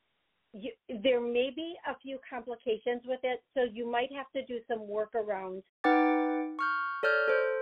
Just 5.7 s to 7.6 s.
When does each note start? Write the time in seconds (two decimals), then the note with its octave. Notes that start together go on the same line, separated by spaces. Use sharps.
5.84 D#4 B4 F#5 G5 D6 A6
6.59 C#6 F6 G6
7.03 A4 C#5 D5 F6 G6
7.28 A4 C5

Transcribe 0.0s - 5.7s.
You, there may be a few complications with it, so you might have to do some workarounds